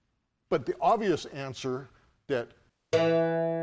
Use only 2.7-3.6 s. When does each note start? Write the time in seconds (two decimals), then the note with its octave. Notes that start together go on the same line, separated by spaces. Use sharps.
2.93 E3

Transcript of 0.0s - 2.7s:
But the obvious answer that